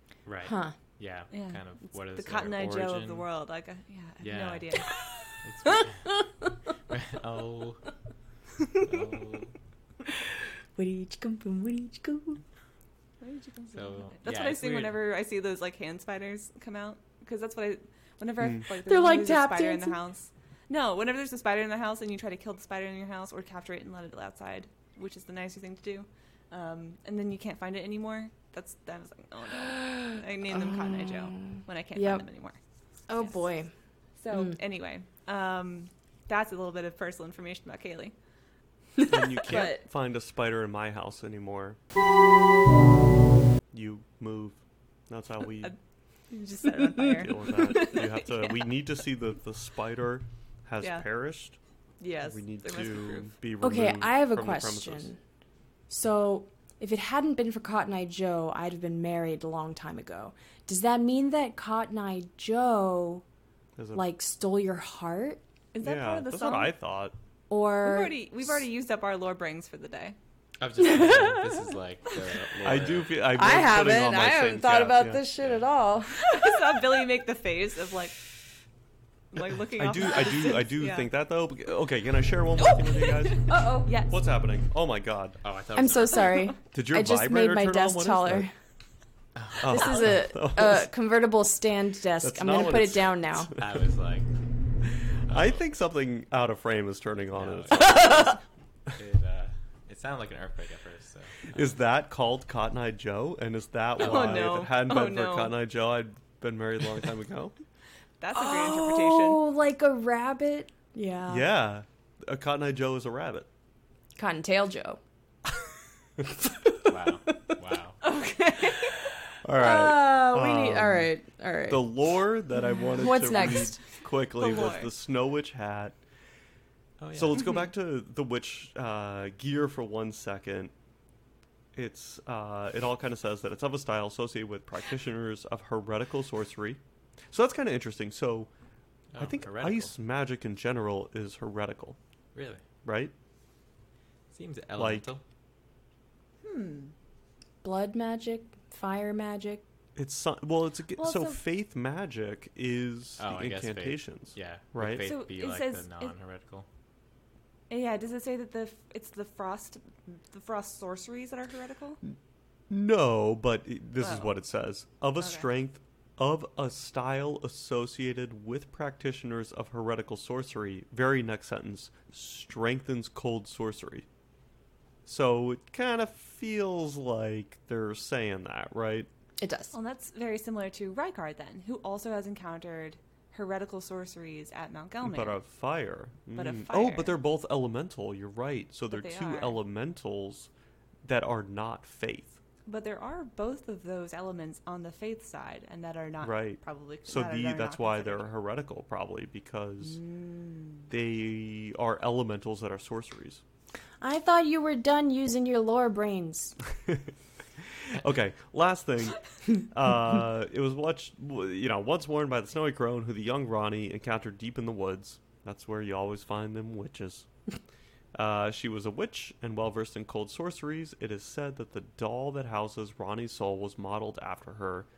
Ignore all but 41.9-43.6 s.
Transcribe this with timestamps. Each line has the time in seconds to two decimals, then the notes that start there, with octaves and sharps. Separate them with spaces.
41.95 F#3 G4 B5 B6
42.65 A#1 B2 D3 F#3